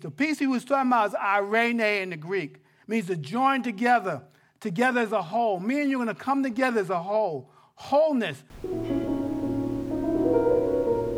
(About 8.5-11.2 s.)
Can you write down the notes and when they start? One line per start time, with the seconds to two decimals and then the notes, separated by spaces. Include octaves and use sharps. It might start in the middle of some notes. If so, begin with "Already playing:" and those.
8.64 F#4
8.72 A#2 E4
8.90 C#4
9.04 C#4
9.07 D#4
9.43 A#2 C#4
9.67 C#4
9.91 D#4
10.04 E4
10.15 A#2 F#4
10.25 B4
10.33 A#4
10.46 B4
10.51 C#5
10.68 B4
10.86 A#2 A#4
10.99 A#4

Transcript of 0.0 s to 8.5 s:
The peace he was talking about is eirene in the Greek. It means to join together, together as a whole. Me and you are going to come together as a whole. Wholeness.